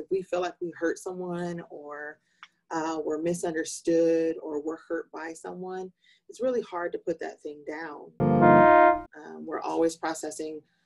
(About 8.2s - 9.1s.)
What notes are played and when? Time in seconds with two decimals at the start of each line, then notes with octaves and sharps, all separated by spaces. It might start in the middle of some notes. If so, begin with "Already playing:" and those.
Already playing: G2 D3 F3 A#3
8.40 D#4 F4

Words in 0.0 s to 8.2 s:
If we feel like we hurt someone or uh, we're misunderstood or we're hurt by someone, it's really hard to put that thing down.